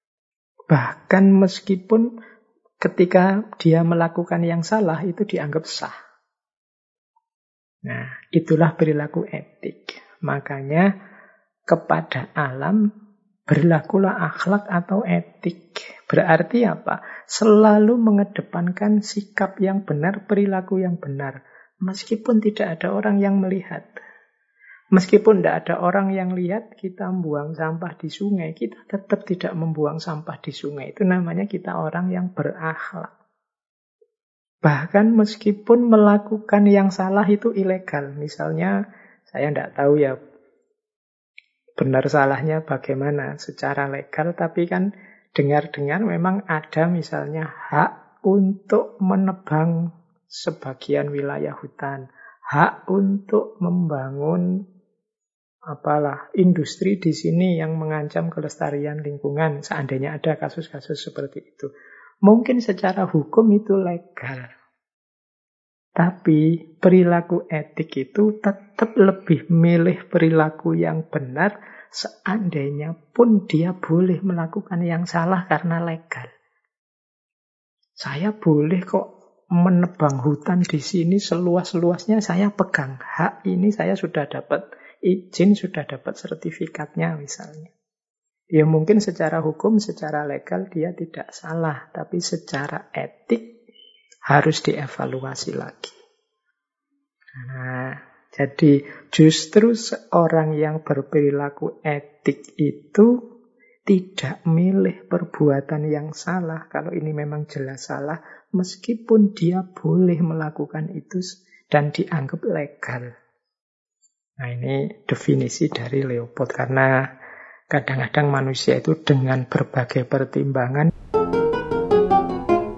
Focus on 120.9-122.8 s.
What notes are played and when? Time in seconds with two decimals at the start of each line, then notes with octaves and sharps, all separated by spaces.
121.14 F2 A4
121.33 D#3 A#4
121.52 D#3 B4
121.71 F2 A#4
121.91 F#3 G#4
122.10 F2 G4
122.29 B2 F#4
122.49 G#3 F4